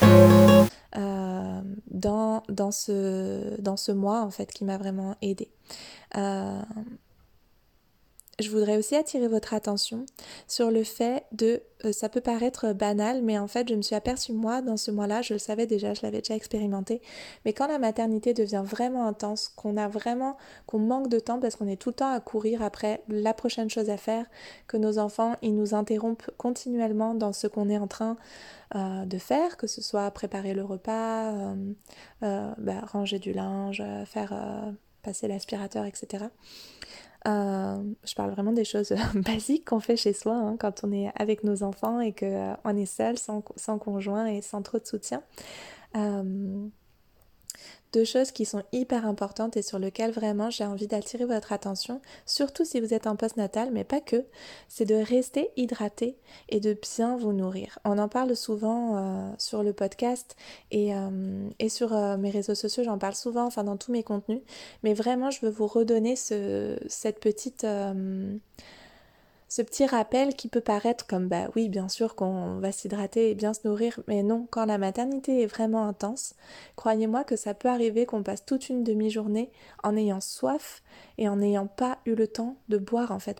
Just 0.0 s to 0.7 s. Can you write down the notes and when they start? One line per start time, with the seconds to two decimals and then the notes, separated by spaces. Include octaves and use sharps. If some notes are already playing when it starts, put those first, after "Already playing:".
0.02 G#2 F3 G#3 C#5
0.30 C#5
0.48 C#5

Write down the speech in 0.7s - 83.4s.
euh, dans, ce, dans ce mois, en fait, qui m'a vraiment aidé je voudrais aussi attirer votre attention sur le fait de, euh, ça peut paraître banal, mais en fait je me suis aperçue moi dans ce mois-là, je le savais déjà, je l'avais déjà expérimenté, mais quand la maternité devient vraiment intense, qu'on a vraiment, qu'on manque de temps parce qu'on est tout le temps à courir après la prochaine chose à faire, que nos enfants ils nous interrompent continuellement dans ce qu'on est en train euh, de faire, que ce soit préparer le repas, euh, bah, ranger du linge, faire passer l'aspirateur, etc. Euh, je parle vraiment des choses basiques qu'on fait chez soi hein, quand on est avec nos enfants et qu'on euh, est seul, sans, sans, conjoint et sans trop de soutien. Euh, deux choses qui sont hyper importantes et sur lesquelles vraiment j'ai envie d'attirer votre attention, surtout si vous êtes en post-natal, mais pas que, c'est de rester hydraté et de bien vous nourrir. On en parle souvent euh, sur le podcast et, euh, et sur euh, mes réseaux sociaux, j'en parle souvent, enfin dans tous mes contenus, mais vraiment je veux vous redonner ce, cette petite ce petit rappel qui peut paraître comme bah oui bien sûr qu'on va s'hydrater et bien se nourrir mais non quand la maternité est vraiment intense croyez-moi que ça peut arriver qu'on passe toute une demi-journée en ayant soif et en n'ayant pas eu le temps de boire en fait.